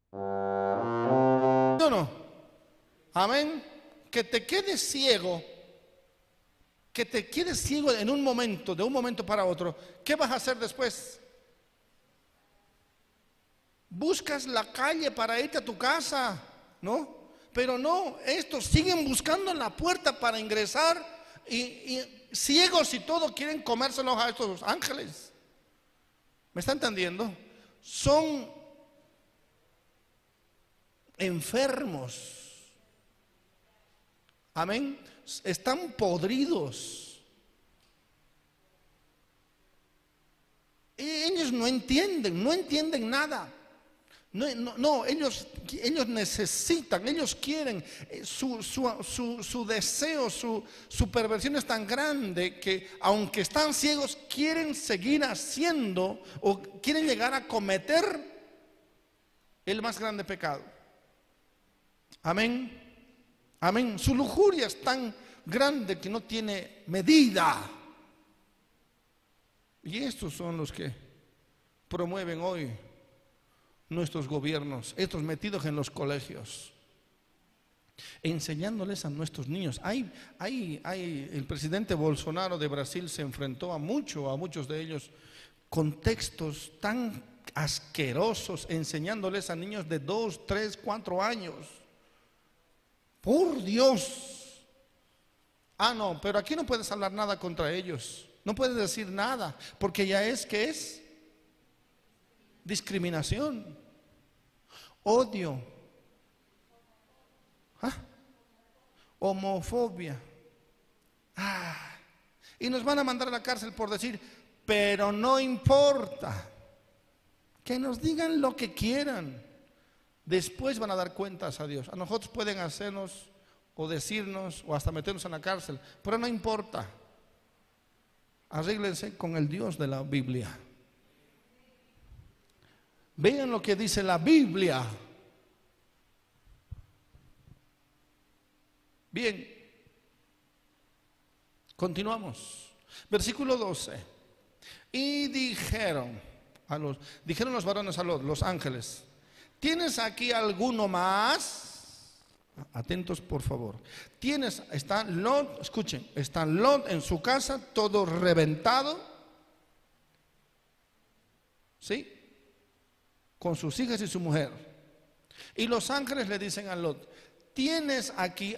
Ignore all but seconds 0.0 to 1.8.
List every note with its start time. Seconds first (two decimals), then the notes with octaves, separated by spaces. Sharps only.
0.13 G2
0.74 A#2
1.06 C3
1.37 C3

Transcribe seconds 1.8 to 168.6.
o no? Amén. Que te quedes ciego, que te quedes ciego en un momento, de un momento para otro, ¿qué vas a hacer después? Buscas la calle para irte a tu casa, ¿no? Pero no, estos siguen buscando la puerta para ingresar y, ciegos y todo quieren comérselos a estos ángeles. ¿Me está entendiendo? Son enfermos. Amén. Están podridos. Ellos no entienden, no entienden nada. No, ellos, ellos necesitan, ellos quieren, eh, su, su, deseo, su, su, perversión es tan grande que aunque están ciegos, quieren seguir haciendo o quieren llegar a cometer el más grande pecado. Amén. Amén. Su lujuria es tan grande que no tiene medida. Y estos son los que promueven hoy nuestros gobiernos, estos metidos en los colegios, enseñándoles a nuestros niños. Hay, hay, hay, el presidente Bolsonaro de Brasil se enfrentó a mucho, a muchos de ellos, con textos tan asquerosos, enseñándoles a niños de dos, tres, cuatro años. Por Dios. Ah, no, pero aquí no puedes hablar nada contra ellos. No puedes decir nada, porque ya es que es discriminación, odio, ¿Ah? homofobia. Ah, y nos van a mandar a la cárcel por decir, pero no importa. Que nos digan lo que quieran. Después van a dar cuentas a Dios. A nosotros pueden hacernos o decirnos o hasta meternos en la cárcel, pero no importa. Arréglense con el Dios de la Biblia. Vean lo que dice la Biblia. Bien, continuamos. Versículo 12. Y dijeron a los, dijeron los varones a los, los ángeles, ¿tienes aquí alguno más? Atentos por favor. Tienes, está Lot, escuchen, está Lot en su casa, todo reventado. ¿Sí? Con sus hijas y su mujer. Y los ángeles le dicen a Lot, ¿tienes aquí